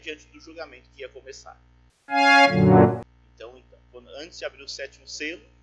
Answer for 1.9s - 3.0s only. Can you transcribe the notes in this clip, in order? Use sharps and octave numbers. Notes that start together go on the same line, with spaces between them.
C#4 F5 G#5
F#2 A#2 D3 F#3